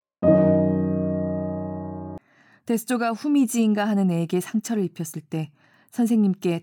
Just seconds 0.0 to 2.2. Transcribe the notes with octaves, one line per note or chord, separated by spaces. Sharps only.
F#2 D#3 D#5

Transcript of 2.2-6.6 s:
데스조가 후미지인가 하는 애에게 상처를 입혔을 때 선생님께